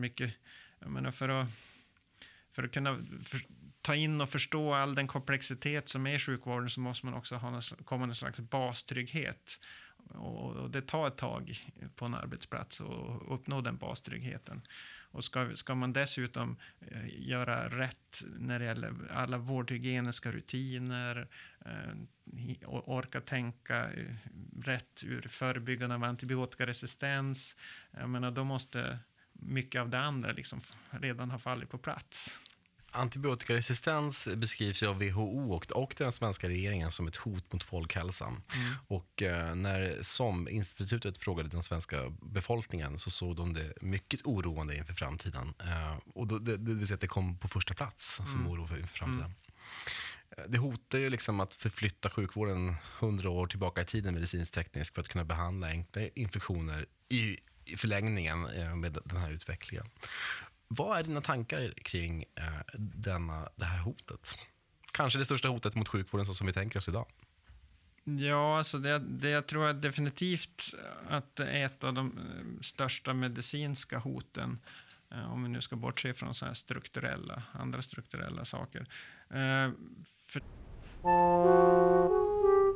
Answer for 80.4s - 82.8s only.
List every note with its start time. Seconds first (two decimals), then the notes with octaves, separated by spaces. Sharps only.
81.05 F3 A5
81.43 F#4
82.10 G#4
82.41 G4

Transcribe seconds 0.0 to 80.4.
mycket... Jag menar för att, för att kunna för, ta in och förstå all den komplexitet som är i sjukvården så måste man också ha någon, komma en slags bastrygghet. Och, och det tar ett tag på en arbetsplats att uppnå den bastryggheten. Och ska, ska man dessutom eh, göra rätt när det gäller alla vårdhygieniska rutiner, eh, orka tänka eh, rätt ur förebyggande av antibiotikaresistens, jag menar, då måste mycket av det andra liksom redan ha fallit på plats. Antibiotikaresistens beskrivs av WHO och, och den svenska regeringen som ett hot mot folkhälsan. Mm. Och eh, när SOM-institutet frågade den svenska befolkningen så såg de det mycket oroande inför framtiden. Eh, och då, det, det vill säga att det kom på första plats som mm. oro för inför framtiden. Mm. Det hotar ju liksom att förflytta sjukvården hundra år tillbaka i tiden medicinskt tekniskt för att kunna behandla enkla infektioner i, i förlängningen eh, med den här utvecklingen. Vad är dina tankar kring eh, denna, det här hotet? Kanske det största hotet mot sjukvården så som vi tänker oss idag. Ja, alltså det, det jag tror jag definitivt att det är ett av de eh, största medicinska hoten om vi nu ska bortse från så strukturella, andra strukturella saker. För